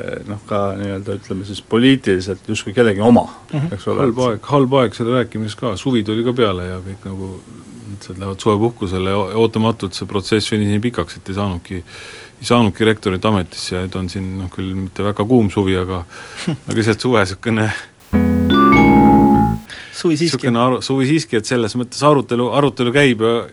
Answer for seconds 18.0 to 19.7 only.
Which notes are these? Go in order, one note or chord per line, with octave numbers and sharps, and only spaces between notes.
F2 G#3 B3
C#2 F#4 D6
A#1 D#3 A3 G#5
A1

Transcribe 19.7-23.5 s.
suvi siiski. aru, suvi siiski, et selles mõttes arutelu, arutelu käib ja